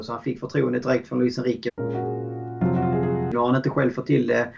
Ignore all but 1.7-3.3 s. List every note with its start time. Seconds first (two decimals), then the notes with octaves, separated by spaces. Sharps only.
1.78 A#2 G#3 C#4 A#4
1.86 G#4
1.94 F#4
2.03 G#4
2.61 F2 C3 F#3 C4 F4
2.76 F#4
2.82 F4
2.93 G#4
3.03 G#4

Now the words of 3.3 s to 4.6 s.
Nu har han inte själv fått till det.